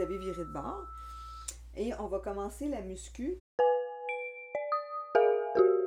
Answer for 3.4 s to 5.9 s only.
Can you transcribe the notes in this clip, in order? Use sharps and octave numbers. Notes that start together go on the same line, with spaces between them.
B4 G#5
D7
D5
D#6
G#4 A#4 E5 F5 G#5
F#4 G4 A#4